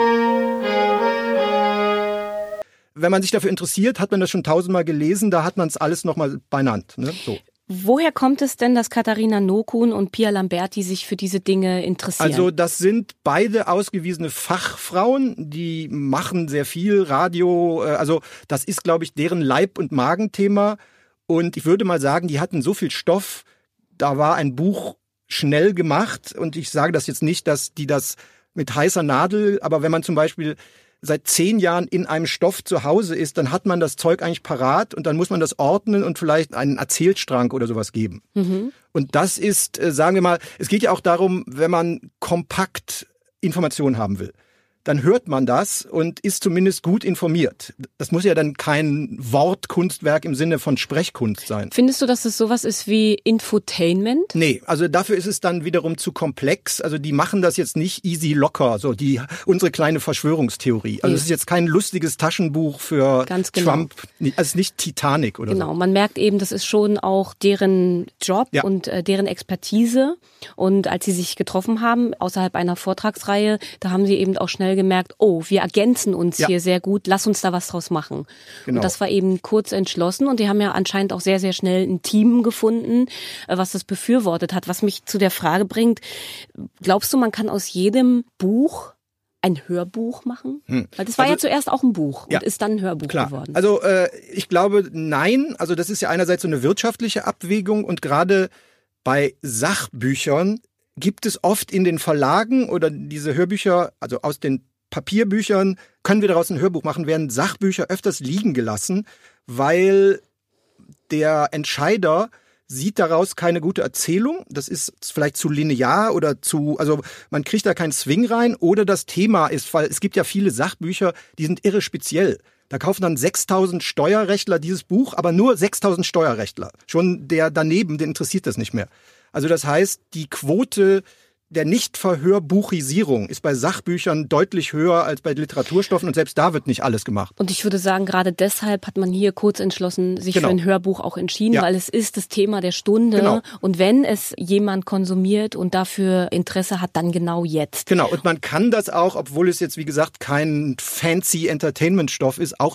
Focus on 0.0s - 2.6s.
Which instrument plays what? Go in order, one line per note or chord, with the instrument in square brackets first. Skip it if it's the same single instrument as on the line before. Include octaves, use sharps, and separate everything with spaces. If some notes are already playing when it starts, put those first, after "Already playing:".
Already playing: [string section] A#3 A#4
[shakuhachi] C5
[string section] G#3 G#4
[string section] A#3 A#4 [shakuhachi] C#5
[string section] G#3 G#4
[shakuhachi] D#5